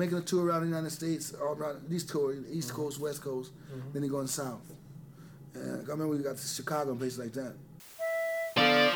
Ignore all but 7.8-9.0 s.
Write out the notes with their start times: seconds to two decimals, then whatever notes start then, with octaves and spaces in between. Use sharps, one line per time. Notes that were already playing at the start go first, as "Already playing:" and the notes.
7.99 E5
8.57 D3 F3 B3 A4 D5 F5